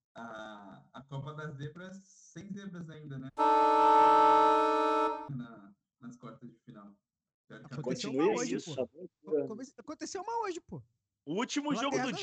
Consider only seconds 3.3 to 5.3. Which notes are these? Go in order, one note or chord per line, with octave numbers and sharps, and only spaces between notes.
D4 D#4 A4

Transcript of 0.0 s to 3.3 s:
a, a Copa das Zebras, sem zebras ainda, né?